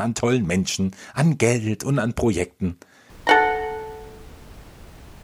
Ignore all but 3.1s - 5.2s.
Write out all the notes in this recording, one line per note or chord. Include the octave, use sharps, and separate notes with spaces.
A4 F#5 A#5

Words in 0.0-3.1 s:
an tollen Menschen, an Geld und an Projekten.